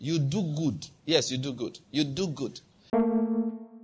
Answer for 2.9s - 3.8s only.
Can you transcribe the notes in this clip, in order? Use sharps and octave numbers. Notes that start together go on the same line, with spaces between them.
A3 A#3